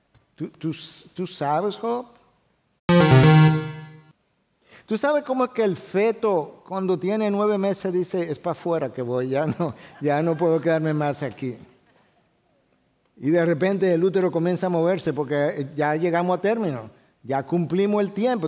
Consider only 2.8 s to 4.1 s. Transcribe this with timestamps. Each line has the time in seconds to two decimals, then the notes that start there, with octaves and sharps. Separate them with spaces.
2.89 F3
3.00 D#3
3.11 C3
3.23 D#3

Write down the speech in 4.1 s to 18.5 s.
¿Tú sabes cómo es que el feto cuando tiene nueve meses dice, es para afuera que voy, ya no, ya no puedo quedarme más aquí? Y de repente el útero comienza a moverse porque ya llegamos a término, ya cumplimos el tiempo.